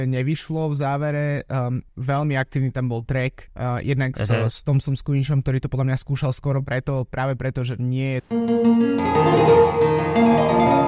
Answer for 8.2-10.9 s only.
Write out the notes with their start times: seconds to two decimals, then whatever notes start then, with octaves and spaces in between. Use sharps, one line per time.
8.31 A#3
8.48 A#3
8.64 A#3
8.80 C#4
8.98 F2
9.05 G#4
9.15 D#3 A#4
9.26 F4
9.31 F2 A#4
9.37 G#4
9.48 F2 A#4
9.64 F2
9.81 D#3
9.98 F2
10.15 A#3 F5
10.26 G#5
10.32 D#2
10.38 D#5
10.49 F3 D#5
10.60 F5
10.66 C#3
10.71 D#5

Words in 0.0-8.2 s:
nevyšlo v závere, um, veľmi aktívny tam bol track, uh, jednak uh-huh. s, s Tomsom Squinchom, ktorý to podľa mňa skúšal skoro preto, práve preto, že nie